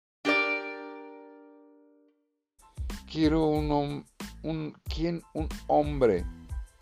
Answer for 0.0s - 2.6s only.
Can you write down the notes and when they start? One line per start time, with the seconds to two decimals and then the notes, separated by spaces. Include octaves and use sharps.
0.25 D4 G4 A#4 D5